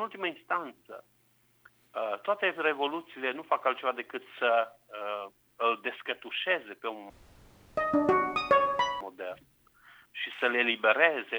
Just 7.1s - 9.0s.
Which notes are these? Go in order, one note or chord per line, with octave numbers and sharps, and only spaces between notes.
D#5
D4
F#4
D#6
C#5
B5